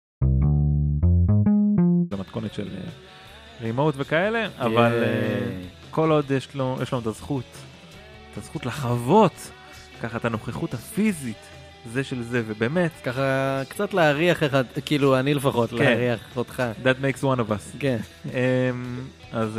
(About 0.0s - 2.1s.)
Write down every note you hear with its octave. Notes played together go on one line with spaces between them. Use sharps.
C2
D2
F2
G#2
G#3
F3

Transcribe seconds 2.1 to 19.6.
למתכונת של רימוט וכאלה, אבל. אה, כל עוד יש לו, יש לנו את הזכות, את הזכות לחוות ככה את הנוכחות הפיזית זה של זה, ובאמת, ככה קצת להריח אחד, כאילו אני לפחות, כן. להריח אותך. that makes one of us. כן. אמ, אז